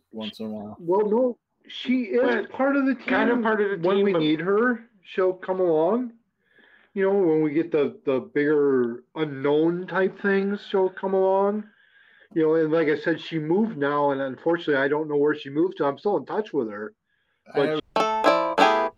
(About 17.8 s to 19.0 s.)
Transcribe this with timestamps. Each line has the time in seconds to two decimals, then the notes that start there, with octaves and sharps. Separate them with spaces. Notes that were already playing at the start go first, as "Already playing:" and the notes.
17.96 A3 A4
18.24 F3 E4 D5
18.58 A3 B3 E4 G4 G#4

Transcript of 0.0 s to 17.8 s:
once in a while well no, she is Well, part of the team. kind of part of the team when we but- need her, she'll come along. You know, when we get the the bigger unknown type things, she'll come along. You know, and like I said, she moved now, and unfortunately, I don't know where she moved to. I'm still in touch with her. But